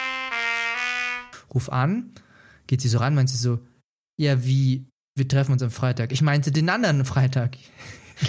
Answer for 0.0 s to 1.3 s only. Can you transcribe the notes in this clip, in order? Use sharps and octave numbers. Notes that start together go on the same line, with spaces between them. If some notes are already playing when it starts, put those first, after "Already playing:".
Already playing: C4
A#3
B3